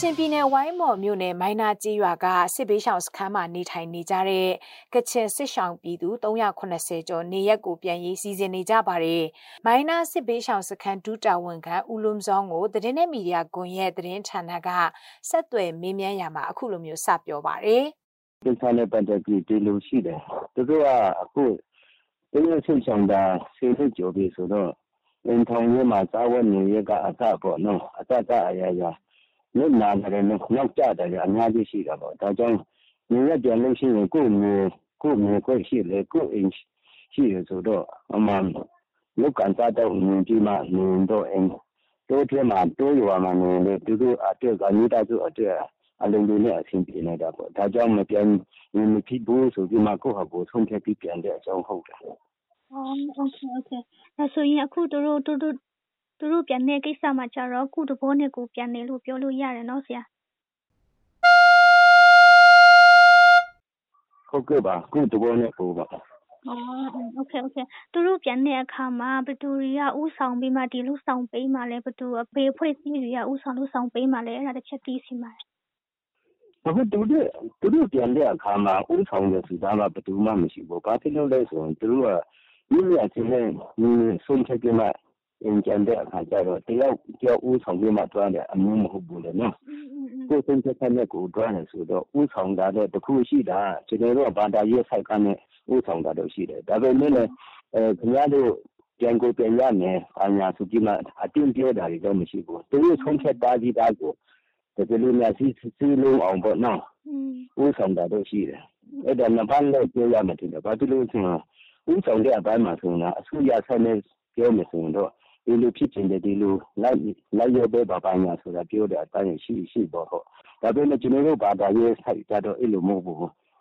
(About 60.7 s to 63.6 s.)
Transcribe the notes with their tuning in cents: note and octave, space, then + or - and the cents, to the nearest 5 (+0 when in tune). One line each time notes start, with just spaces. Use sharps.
F5 +15